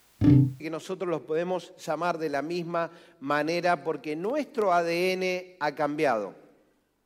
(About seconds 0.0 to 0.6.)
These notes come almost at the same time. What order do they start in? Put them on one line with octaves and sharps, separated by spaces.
G#2 D4 D#3 C3